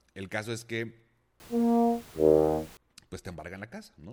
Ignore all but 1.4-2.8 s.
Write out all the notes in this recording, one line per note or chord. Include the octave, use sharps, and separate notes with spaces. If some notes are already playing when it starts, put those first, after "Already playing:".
A#3
D#2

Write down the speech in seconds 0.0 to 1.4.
el caso es que